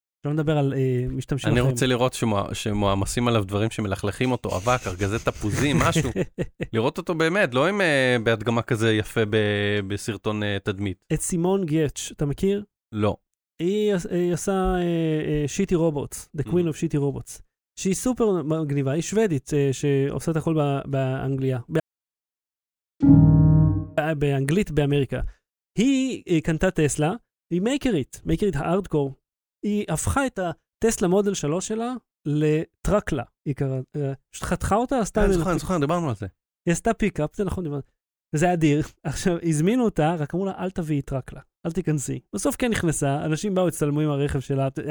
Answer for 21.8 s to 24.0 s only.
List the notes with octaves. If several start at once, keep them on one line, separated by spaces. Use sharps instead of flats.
A#1 G2 D#3 C#4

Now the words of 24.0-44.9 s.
באנגלית באמריקה. היא אה, קנתה טסלה, היא maker ית, maker ית hardcore. היא הפכה את הטסלה מודל 3 שלה ל-Truckla, היא קראה, אה, חתכה אותה, עשתה אני זוכר, אני זוכר, דיברנו על זה. היא עשתה פיקאפ, זה נכון, דיברנו. וזה אדיר. עכשיו, הזמינו אותה, רק אמרו לה, אל תביאי Truckla, אל תיכנסי. בסוף כן נכנסה, אנשים באו, הצטלמו עם הרכב שלה,